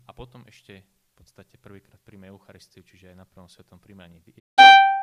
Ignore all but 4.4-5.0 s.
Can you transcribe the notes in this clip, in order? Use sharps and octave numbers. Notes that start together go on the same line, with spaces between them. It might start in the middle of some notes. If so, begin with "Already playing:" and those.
G5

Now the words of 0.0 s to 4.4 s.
a potom ešte podstate prvýkrát príjme Eucharistiu, čiže aj na prvom svetom príjmaní.